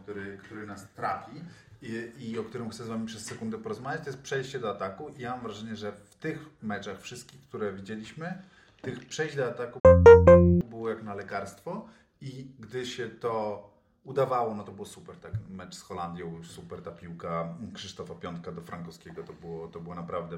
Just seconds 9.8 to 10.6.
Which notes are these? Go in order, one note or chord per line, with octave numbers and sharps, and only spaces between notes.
F2 C5
A#4
F3 C5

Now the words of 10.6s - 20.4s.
było jak na lekarstwo i gdy się to udawało, no to było super, tak, mecz z Holandią, super ta piłka Krzysztofa Piątka do Frankowskiego, to było, to było naprawdę